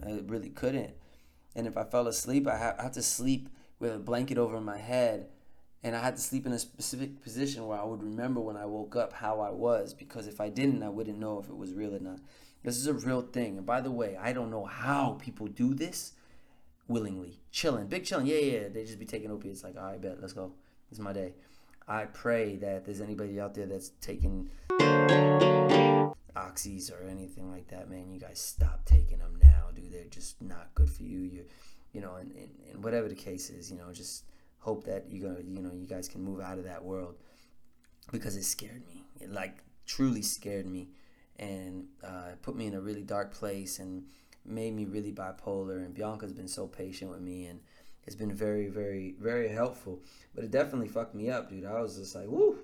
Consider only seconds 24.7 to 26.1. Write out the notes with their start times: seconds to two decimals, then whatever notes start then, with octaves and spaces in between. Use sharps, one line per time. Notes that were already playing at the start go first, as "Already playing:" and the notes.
Already playing: F#4
24.79 D3 F#3 A#3 C5
25.09 D3 F#3 A#3 C#5
25.40 D3 F#3 A#3
25.69 D3 G3 A#3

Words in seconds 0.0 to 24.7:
I really couldn't. And if I fell asleep, I had to sleep with a blanket over my head. And I had to sleep in a specific position where I would remember when I woke up how I was. Because if I didn't, I wouldn't know if it was real or not. This is a real thing. And by the way, I don't know how people do this willingly. Chilling. Big chilling. Yeah, yeah. They just be taking opiates. Like, all right, bet. Let's go. It's my day. I pray that there's anybody out there that's taking